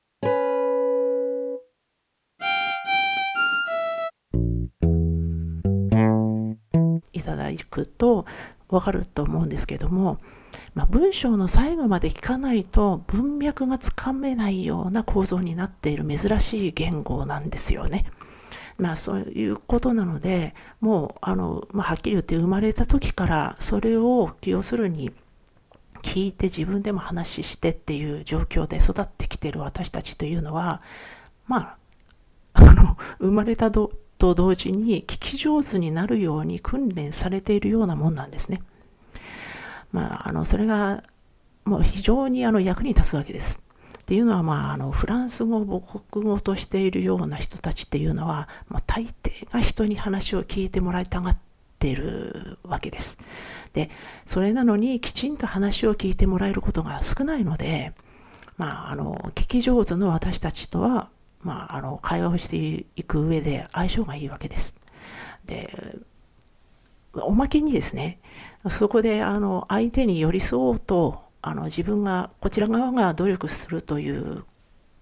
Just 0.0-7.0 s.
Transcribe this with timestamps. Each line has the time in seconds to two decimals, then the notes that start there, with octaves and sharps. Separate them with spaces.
0.23 C#4 B4
2.41 F5 G5
2.87 G5
3.36 F6
3.67 E5
4.34 A#1
4.82 E2
5.65 G2
5.92 A2
6.74 E3